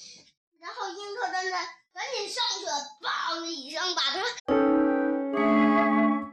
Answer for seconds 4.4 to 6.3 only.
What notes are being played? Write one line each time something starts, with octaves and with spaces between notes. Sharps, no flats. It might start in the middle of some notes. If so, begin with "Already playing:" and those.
C#4 D#4 A4 B4 G5
A3 D4 G#4 E5 G#5 C#6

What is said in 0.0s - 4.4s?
然后樱桃蛋蛋赶紧上去了，砰的一声把他